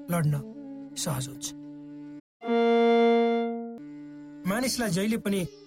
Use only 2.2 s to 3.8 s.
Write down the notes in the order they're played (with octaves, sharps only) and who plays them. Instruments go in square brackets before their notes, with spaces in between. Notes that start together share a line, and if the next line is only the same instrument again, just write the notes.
[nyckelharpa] A#3 F5